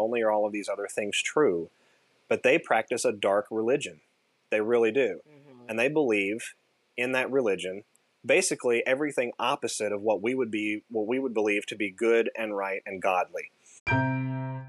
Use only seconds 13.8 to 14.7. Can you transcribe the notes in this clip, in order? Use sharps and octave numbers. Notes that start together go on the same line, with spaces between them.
C3 A#5 G6 D7